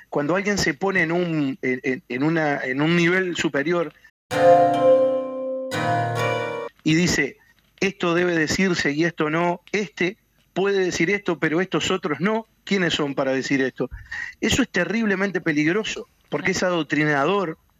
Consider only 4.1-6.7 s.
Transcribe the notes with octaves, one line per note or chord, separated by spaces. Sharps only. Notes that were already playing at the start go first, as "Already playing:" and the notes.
B2 D3 C4 F4
C4
A#2 D#3 B4 B5
C#4 A#4 B4 D5